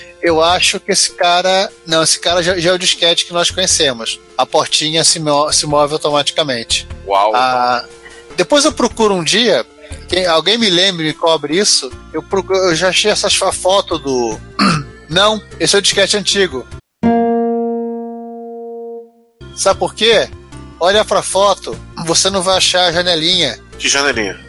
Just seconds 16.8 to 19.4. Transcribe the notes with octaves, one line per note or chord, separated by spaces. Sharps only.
A#3 F5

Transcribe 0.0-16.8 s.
eu acho que esse cara. Não, esse cara já, já é o disquete que nós conhecemos. A portinha se, mo- se move automaticamente. uau. Ah, depois eu procuro um dia. Quem, alguém me lembre, me cobre isso. Eu, procuro, eu já achei essas fa- foto do. Não, esse é o disquete antigo.